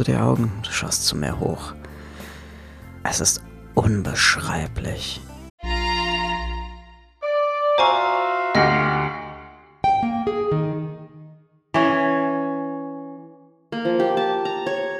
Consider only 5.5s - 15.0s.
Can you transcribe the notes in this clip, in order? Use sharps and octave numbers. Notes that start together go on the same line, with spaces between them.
A#1 F4 A#5
D5
F4 F#4 C5 E5 G#5 A#5 C#6
D2 F4 G4 D#5 F#5 A#6
G5
A#3
G#4
D#3
E3 C#4
A#3
F3
G4
A5
A#5
C#5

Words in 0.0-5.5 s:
du die Augen, du schaust zu mir hoch. Es ist unbeschreiblich,